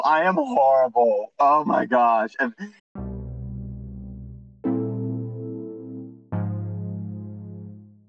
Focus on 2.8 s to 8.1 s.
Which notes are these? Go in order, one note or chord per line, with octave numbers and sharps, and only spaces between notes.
C2 B2 G3
A#2 G3 C4 E4 A4
G#2 F3 G#3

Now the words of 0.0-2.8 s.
I am horrible. Oh my gosh. And